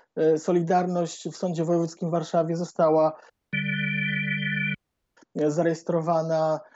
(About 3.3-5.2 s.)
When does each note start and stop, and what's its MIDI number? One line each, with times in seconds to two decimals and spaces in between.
3.53 4.74 50
3.53 4.74 55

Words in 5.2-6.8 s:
e, zarejestrowana